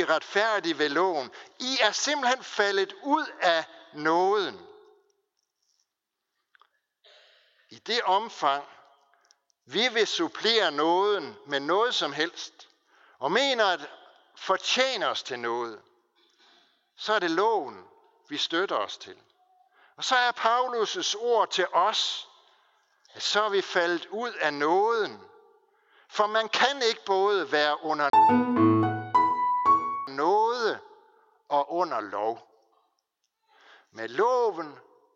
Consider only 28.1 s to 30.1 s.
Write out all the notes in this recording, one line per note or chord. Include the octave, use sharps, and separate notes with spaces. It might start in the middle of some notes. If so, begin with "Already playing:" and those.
A5
B3
A2
F#5
B5
C#6